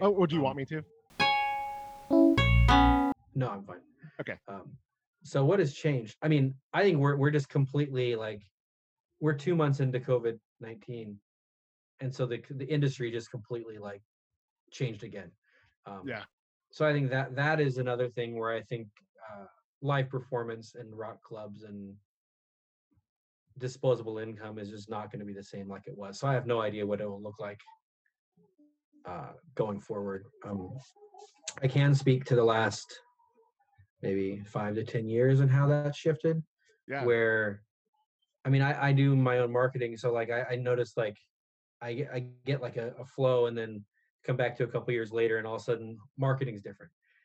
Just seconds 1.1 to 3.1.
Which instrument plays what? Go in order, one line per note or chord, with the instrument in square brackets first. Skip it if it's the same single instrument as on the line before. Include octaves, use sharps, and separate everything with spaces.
[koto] C#5 G#5
[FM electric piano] C#4 E4
[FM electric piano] A#1 [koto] C#5
[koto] B3 C#4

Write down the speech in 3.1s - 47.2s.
No, I'm fine. Okay. Um, so what has changed? I mean, I think we're we're just completely like we're two months into COVID nineteen, and so the the industry just completely like changed again. Um, Yeah. So I think that that is another thing where I think uh, live performance and rock clubs and disposable income is just not going to be the same like it was. So I have no idea what it will look like uh, going forward. Um, I can speak to the last maybe five to ten years and how that shifted. yeah Where, I mean, I, I do my own marketing, so like I, I noticed like I get I get like a, a flow and then come back to a couple years later and all of a sudden marketing's different.